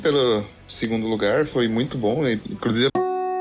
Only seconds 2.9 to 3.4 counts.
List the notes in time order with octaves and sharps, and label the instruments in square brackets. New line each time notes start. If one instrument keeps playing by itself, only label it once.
[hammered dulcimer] F#4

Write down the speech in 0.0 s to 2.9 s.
pelo segundo lugar. Foi muito bom. Né? Inclusive a